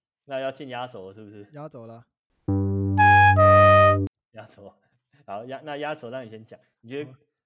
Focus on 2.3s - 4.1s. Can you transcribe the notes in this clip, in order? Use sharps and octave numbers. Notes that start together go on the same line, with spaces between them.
G2
G#5
D#5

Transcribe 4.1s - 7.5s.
压轴。好压那压轴让你先讲，你觉得